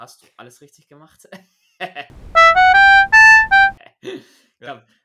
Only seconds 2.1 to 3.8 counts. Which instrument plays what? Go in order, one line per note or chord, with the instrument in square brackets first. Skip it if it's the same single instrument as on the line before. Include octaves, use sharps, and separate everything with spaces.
[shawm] E5
F#5
G5
A5
G5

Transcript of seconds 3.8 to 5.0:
ja.